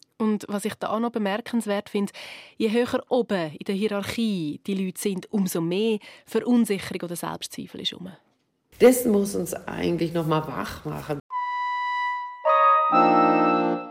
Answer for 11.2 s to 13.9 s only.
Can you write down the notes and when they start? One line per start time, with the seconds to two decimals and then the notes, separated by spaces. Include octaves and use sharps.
11.33 B5
12.45 C#5 D#5 A#5 B5 D#6
12.92 F3 A#3 D4 D#4 G5 E6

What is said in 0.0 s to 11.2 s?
Und was ich da auch noch bemerkenswert finde, je höher oben in der Hierarchie die Leute sind, umso mehr Verunsicherung oder Selbstzweifel ist um. Das muss uns eigentlich noch mal wach machen.